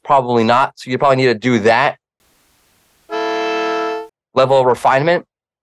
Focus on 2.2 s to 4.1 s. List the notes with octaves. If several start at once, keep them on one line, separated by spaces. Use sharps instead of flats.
E4 A4 F5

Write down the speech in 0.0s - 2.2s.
Probably not. So you probably need to do that